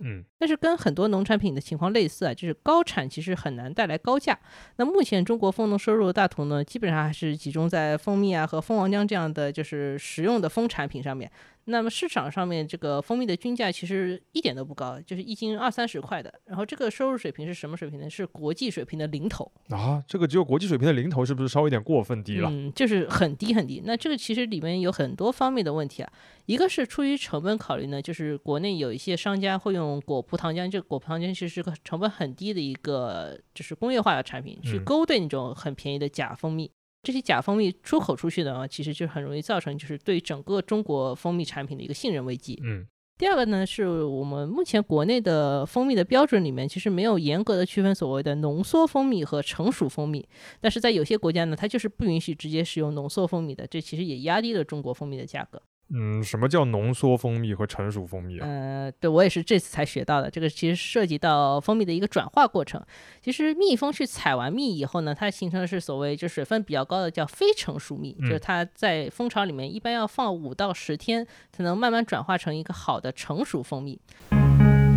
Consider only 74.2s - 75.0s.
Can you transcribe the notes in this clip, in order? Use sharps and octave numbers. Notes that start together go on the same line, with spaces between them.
C#2 C#3 G#3
G#3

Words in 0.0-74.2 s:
嗯但是跟很多农产品的情况类似啊，就是高产其实很难带来高价。那目前中国蜂农收入的大头呢，基本上还是集中在蜂蜜啊和蜂王浆这样的就是实用的蜂产品上面。那么市场上面这个蜂蜜的均价其实一点都不高，就是一斤二三十块的。然后这个收入水平是什么水平呢？是国际水平的零头。啊，这个只有国际水平的零头，是不是稍微有点过分低了？嗯，就是很低很低。那这个其实里面有很多方面的问题啊，一个是出于成本考虑呢，就是国内有一些商家会用果葡糖浆，这个果葡糖浆其实是个成本很低的一个就是工业化的产品，去嗯勾兑那种很便宜的假蜂蜜。这些假蜂蜜出口出去的啊，其实就很容易造成就是对整个中国蜂蜜产品的一个信任危机。嗯第二个呢，是我们目前国内的蜂蜜的标准里面，其实没有严格的区分所谓的浓缩蜂蜜和成熟蜂蜜，但是在有些国家呢，它就是不允许直接使用浓缩蜂蜜的，这其实也压低了中国蜂蜜的价格。嗯，什么叫浓缩蜂蜜和成熟蜂蜜啊？呃，对我也是这次才学到的，这个其实涉及到蜂蜜的一个转化过程。其实蜜蜂去采完蜜以后呢，它形成的是所谓就水分比较高的叫非成熟蜜，嗯就是它在蜂巢里面一般要放五到十天才能慢慢转化成一个好的成熟蜂蜜。